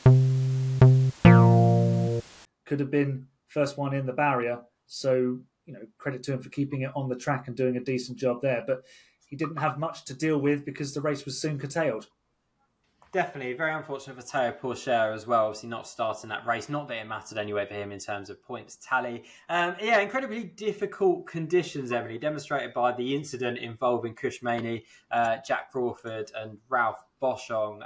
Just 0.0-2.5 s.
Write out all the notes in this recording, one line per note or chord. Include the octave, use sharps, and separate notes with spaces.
C3
C3
A#2 F3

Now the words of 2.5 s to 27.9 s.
could have been first one in the barrier. So, you know, credit to him for keeping it on the track and doing a decent job there. But he didn't have much to deal with because the race was soon curtailed. Definitely, very unfortunate for Teo Pourchaire as well. Obviously, not starting that race. Not that it mattered anyway for him in terms of points tally. Um, yeah, incredibly difficult conditions, Emily, demonstrated by the incident involving Kush Maini, uh, Jack Crawford, and Ralph Boschung.